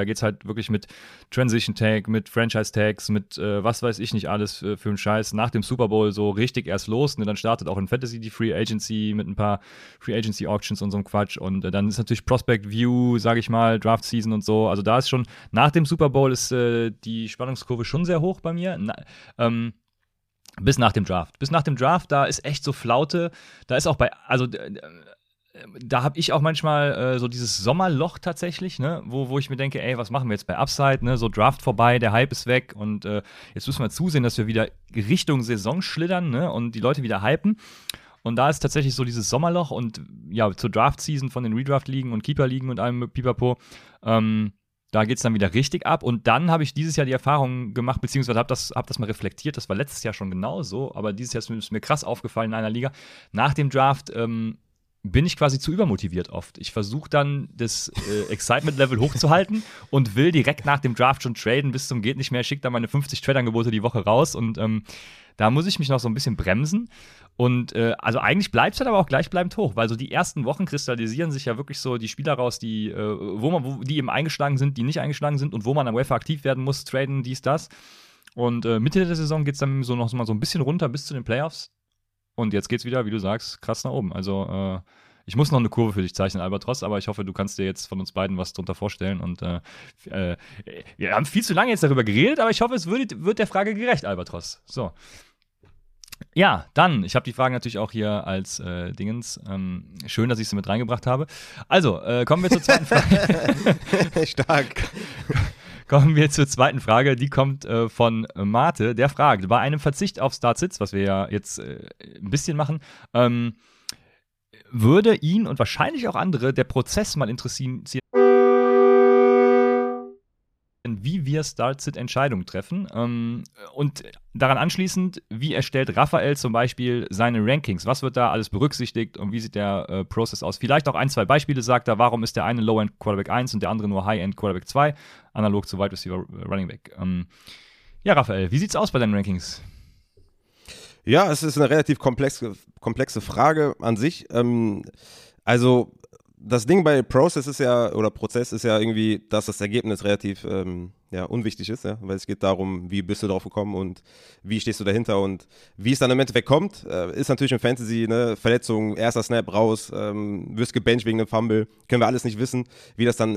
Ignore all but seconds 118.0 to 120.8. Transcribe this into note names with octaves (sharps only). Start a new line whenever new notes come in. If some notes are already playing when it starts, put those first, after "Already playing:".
B3 G4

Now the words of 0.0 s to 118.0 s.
geht es halt wirklich mit Transition Tag, mit Franchise Tags, mit äh, was weiß ich nicht alles für, für einen Scheiß nach dem Super Bowl so richtig erst los. Ne? Dann startet auch in Fantasy die Free Agency mit ein paar Free Agency Auctions und so einem Quatsch. Und äh, dann ist natürlich Prospect View, sage ich mal, Draft Season und so. Also da ist schon nach dem Super Bowl ist die Spannung Spannungskurve schon sehr hoch bei mir. Na, ähm, bis nach dem Draft. Bis nach dem Draft, da ist echt so Flaute. Da ist auch bei, also da habe ich auch manchmal äh, so dieses Sommerloch tatsächlich, ne, wo, wo ich mir denke, ey, was machen wir jetzt bei Upside, ne, so Draft vorbei, der Hype ist weg und äh, jetzt müssen wir zusehen, dass wir wieder Richtung Saison schlittern, ne, und die Leute wieder hypen. Und da ist tatsächlich so dieses Sommerloch und ja, zur Draft-Season von den Redraft-Ligen und Keeper-Ligen und allem Pipapo, ähm, da geht es dann wieder richtig ab. Und dann habe ich dieses Jahr die Erfahrung gemacht, beziehungsweise habe das, hab das mal reflektiert. Das war letztes Jahr schon genauso, aber dieses Jahr ist mir, krass aufgefallen in einer Liga. Nach dem Draft ähm, bin ich quasi zu übermotiviert oft. Ich versuche dann das äh, Excitement-Level hochzuhalten und will direkt nach dem Draft schon traden bis zum geht nicht mehr, schicke dann meine 50 Trade-Angebote die Woche raus und ähm, da muss ich mich noch so ein bisschen bremsen. Und äh, also eigentlich bleibt es halt aber auch gleichbleibend hoch, weil so die ersten Wochen kristallisieren sich ja wirklich so die Spieler raus, die, äh, wo man, wo, die eben eingeschlagen sind, die nicht eingeschlagen sind und wo man am Wafer aktiv werden muss, traden, dies, das. Und äh, Mitte der Saison geht es dann so noch mal so ein bisschen runter bis zu den Playoffs. Und jetzt geht's wieder, wie du sagst, krass nach oben. Also äh, ich muss noch eine Kurve für dich zeichnen, Albatros, aber ich hoffe, du kannst dir jetzt von uns beiden was drunter vorstellen. Und äh, äh, wir haben viel zu lange jetzt darüber geredet, aber ich hoffe, es wird, wird der Frage gerecht, Albatros. So. Ja, dann, ich habe die Fragen natürlich auch hier als äh, Dingens. Ähm, schön, dass ich sie mit reingebracht habe. Also, äh, kommen wir zur zweiten Frage. Stark. Kommen wir zur zweiten Frage. Die kommt äh, von Mate. Der fragt, bei einem Verzicht auf Start-Sits, was wir ja jetzt äh, ein bisschen machen, ähm, würde ihn und wahrscheinlich auch andere der Prozess mal interessieren,